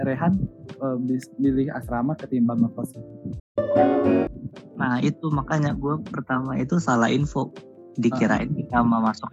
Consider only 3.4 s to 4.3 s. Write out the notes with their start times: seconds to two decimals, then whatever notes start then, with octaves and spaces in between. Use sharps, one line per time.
3.58 D5
3.75 C#4 F4 F#4 G#4 F#5
4.04 E3 A#3 C#4 F#4